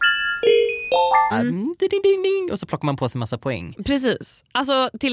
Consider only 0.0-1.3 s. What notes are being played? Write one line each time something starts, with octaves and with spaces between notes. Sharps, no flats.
F6 G#6 A6 E7 F#7
G#4 A#4
D#7
C5 F5 A5
G5 A5 A#5 D6 A6 C7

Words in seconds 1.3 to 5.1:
mm. ding, ding, ding, ding, och så plockar man på sig massa poäng. Precis. Alltså till